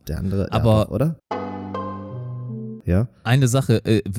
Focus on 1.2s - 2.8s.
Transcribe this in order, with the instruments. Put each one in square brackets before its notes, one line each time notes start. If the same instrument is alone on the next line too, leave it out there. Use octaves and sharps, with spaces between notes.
[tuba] G2 [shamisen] B3 F#4 G#4
[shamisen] C5
[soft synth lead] B2
[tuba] A3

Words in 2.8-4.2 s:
Ja. Eine Sache, äh,